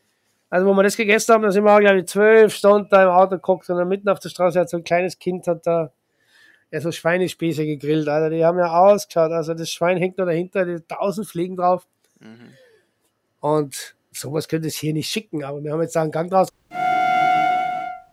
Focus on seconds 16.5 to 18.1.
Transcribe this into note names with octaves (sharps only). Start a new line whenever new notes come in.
F5 F#5